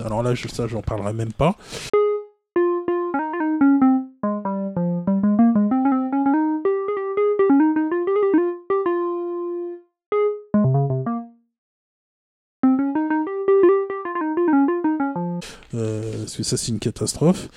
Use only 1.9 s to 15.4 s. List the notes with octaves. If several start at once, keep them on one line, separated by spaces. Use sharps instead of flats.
G#4
F4
F4
C#4
D#4
F4
D#4
C#4
C4
G#3
G3
F3
G3
G#3
A#3
G#3
C4
C#4
C4
C#4
C#4
D#4
G4
G#4
G4
G#4
G4
C#4
D#4
D#4
F4
G4
G#4
G4
D#4
F4
G4
F4
G#4
G#3
C3
C#3
C3
A#3
C4
C#4
D#4
D#4
G4
G4
F4
G4
G4
F4
F4
D#4
F4
D#4
C#4
F4
D#4
C#4
F3